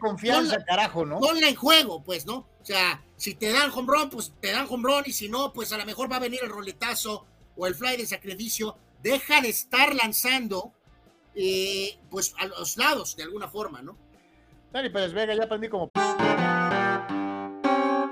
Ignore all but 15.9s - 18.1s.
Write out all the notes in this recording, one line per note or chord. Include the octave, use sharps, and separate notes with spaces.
G#3 G4
A2 D3 G#3
F3 B3
A#2 G3
G2
C4 C#4 G4